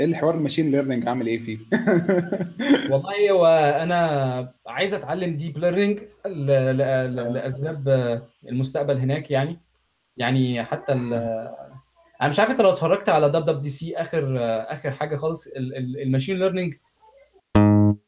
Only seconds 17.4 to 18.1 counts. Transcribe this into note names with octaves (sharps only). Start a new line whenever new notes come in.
G#2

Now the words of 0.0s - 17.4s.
الحوار ال machine learning عامل إيه فيه؟ والله هو أنا عايز أتعلم deep learning لأسباب المستقبل هناك يعني. يعني حتى أنا مش عارف أنت لو اتفرجت على WWDC آخر آخر حاجة خالص ال- ال- ال machine learning